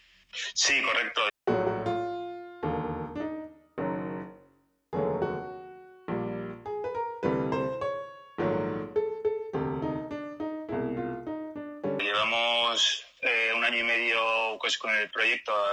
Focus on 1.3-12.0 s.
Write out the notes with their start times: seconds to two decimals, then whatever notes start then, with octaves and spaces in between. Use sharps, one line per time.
1.47 A#1 A2 F#3 A3 F#4
1.67 F#4
1.86 F4
2.63 E1 D#2 D3
3.16 D4
3.20 D#4
3.78 F#1 F#2 D#3 F#3
4.93 F1 D#2 D3 F#3 A3 G#4
5.22 F#4
6.08 A#1 A#2 G3
6.66 G#4
6.84 B4
6.95 A#4
7.23 D2 C3 E3 G3 B4
7.52 C5
7.81 C#5
8.38 A#1 G#2 D#3 F#3 A3
8.96 A4
9.25 A4
9.53 E1 D2 C3 G4
9.82 D#4
10.11 D4
10.40 D#4
10.69 C2 B2 G#3 E4
10.97 F4
11.27 D#4
11.56 D4
11.84 D3 G3 C#4